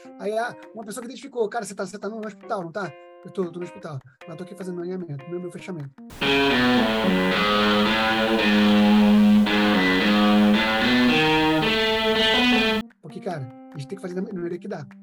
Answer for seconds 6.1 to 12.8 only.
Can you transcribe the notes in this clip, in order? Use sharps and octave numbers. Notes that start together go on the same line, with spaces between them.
C#3
B2
A2
F#2
G#2
A2
G#2
G#2
F#2
G#2
A2
B2
D#3
A3
A3
B3
A3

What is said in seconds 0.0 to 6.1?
Aí uma pessoa que identificou, cara, você tá, você tá no hospital, não tá? Eu tô, tô no hospital. Mas tô aqui fazendo meu alinhamento, meu, meu fechamento.